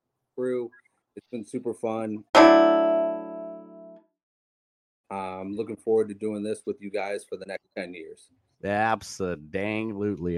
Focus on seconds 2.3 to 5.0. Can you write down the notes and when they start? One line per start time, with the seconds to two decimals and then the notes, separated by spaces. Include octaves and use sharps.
2.35 F#3 A3 D4 E4